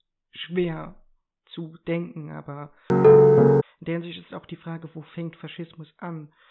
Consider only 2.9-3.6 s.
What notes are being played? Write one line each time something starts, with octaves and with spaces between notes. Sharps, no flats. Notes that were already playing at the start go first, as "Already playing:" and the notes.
Already playing: C#2 C#3 F#3 A#3
C#2 A4
C#3 F#3 A#3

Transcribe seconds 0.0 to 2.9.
schwer zu denken, aber